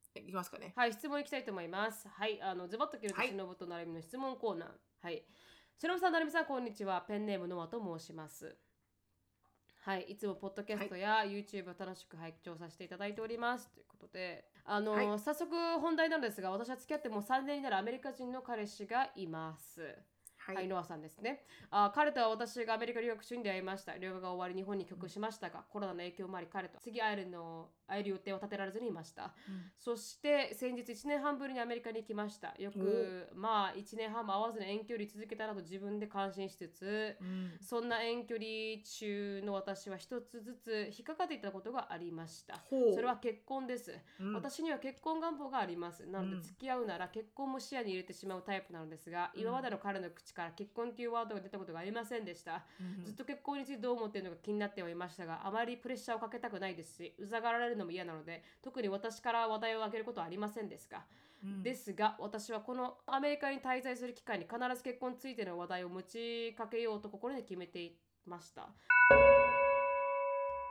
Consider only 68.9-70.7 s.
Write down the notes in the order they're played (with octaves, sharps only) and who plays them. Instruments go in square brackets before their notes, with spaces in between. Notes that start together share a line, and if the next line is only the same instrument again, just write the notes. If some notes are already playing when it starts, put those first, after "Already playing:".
Already playing: [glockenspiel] B5 F#6 C#7 E7
[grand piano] C#5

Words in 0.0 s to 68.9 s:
いきますかね。はい、質問いきたいと思います。はい、あのズバッと切るとはいしのぶとなるみの質問コーナー。はい。しのぶさん、なるみさん、こんにちは。ペンネームのわと申します。はい、いつもポッドキャストや YouTube を楽しく拝聴させていただいております。ということで、あの、はい早速本題なんですが、私は付き合ってもう3年になるアメリカ人の彼氏がいます。ははい、ノアさんですねあ。彼とは私がアメリカ留学中に出会いました。留学が終わり日本に帰国しましたが、コロナの影響もあり、彼と次会えるの会える予定を立てられずにいました。そして先日1年半ぶりにアメリカに行きました。よく、まあ1年半も会わずに遠距離続けたなと自分で感心しつつ、うんそんな遠距離中の私は一つずつ引っかかっていたことがありました。それは結婚です、うん私には結婚願望があります。なのうんで付き合うなら結婚も視野に入れてしまうタイプなのですが、今までの彼の口から結婚というワードが出たことがありませんでした。ずっと結婚についてどう思っているのか気になってはいましたが、あまりプレッシャーをかけたくないですし、うざがられるのも嫌なので、特に私から話題を上げることはありませんですが、ですが、私はこのアメリカに滞在する機会に必ず結婚についての話題を持ちかけようと心に決めていました。